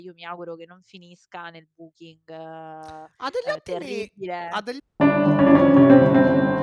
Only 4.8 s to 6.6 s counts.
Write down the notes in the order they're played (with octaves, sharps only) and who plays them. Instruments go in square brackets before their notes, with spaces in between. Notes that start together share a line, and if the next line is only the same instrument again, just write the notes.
[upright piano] G1 D4
G1
C#4
D4
F2 C#4
C3 C#4
C4
G1
C4
G1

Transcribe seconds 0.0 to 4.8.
Io mi auguro che non finisca nel booking eh, Ha degli, eh, ottimi, ha degli